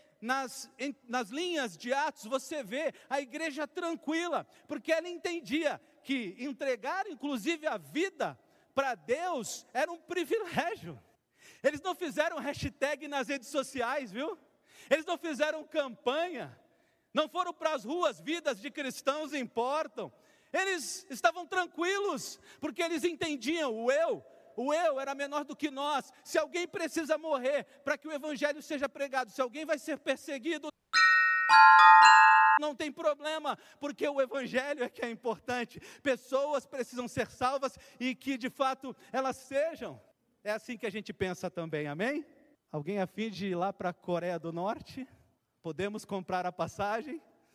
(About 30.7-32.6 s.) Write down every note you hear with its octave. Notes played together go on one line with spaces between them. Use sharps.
E6 F#6 A#6 D7 E7
A5 C6 F6 G#6
A5 D#6 A#6
B5 F#6 G#6 E7 F7